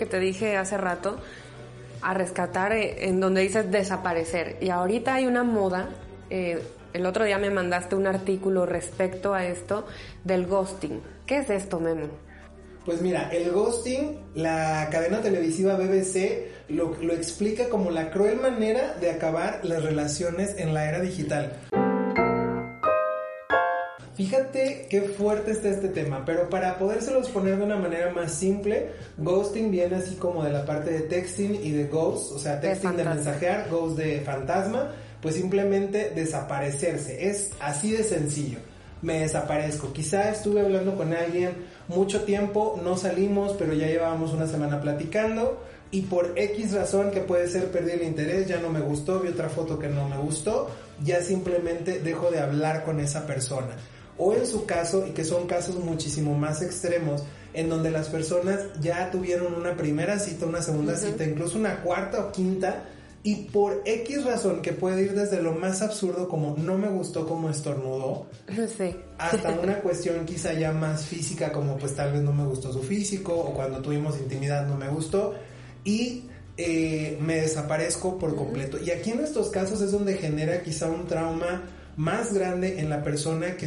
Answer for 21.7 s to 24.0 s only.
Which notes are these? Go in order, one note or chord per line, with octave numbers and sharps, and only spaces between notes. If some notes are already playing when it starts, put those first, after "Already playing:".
G3 B3 C4 G4 A4
B1 A#4 E6 C7
C5 D#5 D#6
C5 F5 A5 C#6 F6 G#6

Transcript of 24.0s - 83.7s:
Fíjate qué fuerte está este tema, pero para podérselos poner de una manera más simple, ghosting viene así como de la parte de texting y de ghost, o sea, texting de, mensajear, ghost de fantasma, pues simplemente desaparecerse, es así de sencillo. Me desaparezco. Quizá estuve hablando con alguien mucho tiempo, no salimos, pero ya llevábamos una semana platicando y por X razón que puede ser perdí el interés, ya no me gustó, vi otra foto que no me gustó, ya simplemente dejo de hablar con esa persona o en su caso, y que son casos muchísimo más extremos, en donde las personas ya tuvieron una primera cita, una segunda cita, incluso una cuarta o quinta, y por X razón que puede ir desde lo más absurdo como no me gustó como estornudó, hasta una cuestión quizá ya más física como pues tal vez no me gustó su físico o cuando tuvimos intimidad no me gustó y eh, me desaparezco por completo. Y aquí en estos casos es donde genera quizá un trauma más grande en la persona que